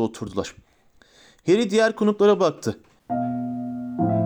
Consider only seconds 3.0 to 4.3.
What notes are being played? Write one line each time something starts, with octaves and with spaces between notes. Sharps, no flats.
B2 D#5 F5
A2 F3 F5
E5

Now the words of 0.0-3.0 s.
oturdular. Harry diğer konuklara baktı.